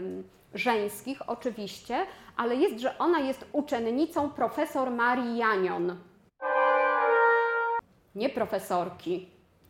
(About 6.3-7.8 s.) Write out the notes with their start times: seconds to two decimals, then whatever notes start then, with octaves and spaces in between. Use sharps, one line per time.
6.42 D4 B4 C5 D5 G5 G#5
6.98 A#4